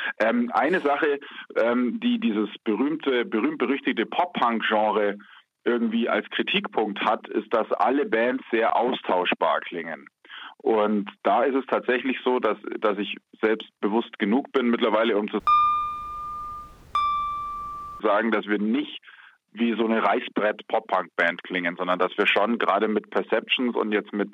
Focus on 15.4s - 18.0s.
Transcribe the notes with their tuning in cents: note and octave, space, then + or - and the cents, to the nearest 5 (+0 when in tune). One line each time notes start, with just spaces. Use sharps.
D6 +40
D6 +0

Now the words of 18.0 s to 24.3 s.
sagen, dass wir nicht wie so eine Reißbrett-Pop-Punk-Band klingen, sondern dass wir schon gerade mit Perceptions und jetzt mit